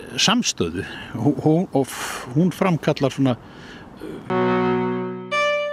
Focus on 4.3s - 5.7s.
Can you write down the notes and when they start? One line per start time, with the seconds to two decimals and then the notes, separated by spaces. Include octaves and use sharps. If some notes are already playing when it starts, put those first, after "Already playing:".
Already playing: B2 F#3
5.31 D5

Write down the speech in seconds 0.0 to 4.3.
samstöðu. Hún, og hún framkallar svona uh,